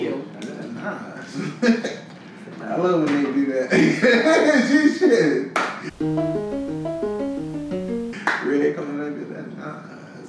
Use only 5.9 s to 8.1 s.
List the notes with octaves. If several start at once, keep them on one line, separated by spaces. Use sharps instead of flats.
D#3
E4
G#3
C#4
D#3
E4
G#3
C#4
D#3
D4
F#3
A#3